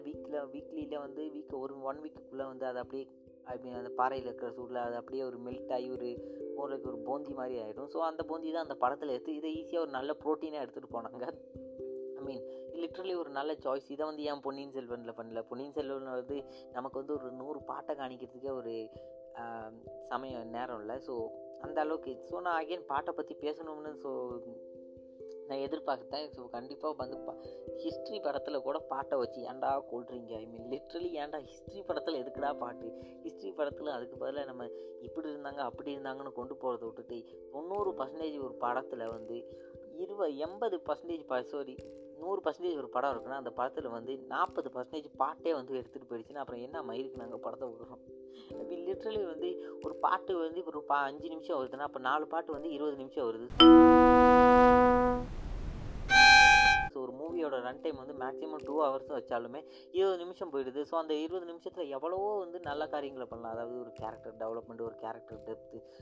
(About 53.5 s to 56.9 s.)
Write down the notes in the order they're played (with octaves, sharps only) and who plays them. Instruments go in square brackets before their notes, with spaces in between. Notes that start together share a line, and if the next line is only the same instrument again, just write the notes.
[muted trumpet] B3 [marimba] E4
[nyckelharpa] G5 G#5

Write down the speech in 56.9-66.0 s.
ஸோ ஒரு மூவியோட ரன் டைம் வந்து மேக்ஸிமம் டூ ஹவர்ஸ் வச்சாலுமே இருபது நிமிஷம் போயிடுது. ஸோ அந்த இருபது நிமிஷத்தில் எவ்வளவோ வந்து நல்ல காரியங்களை பண்ணலாம். அதாவது ஒரு கேரக்டர் டெவலப்மெண்ட் ஒரு character depth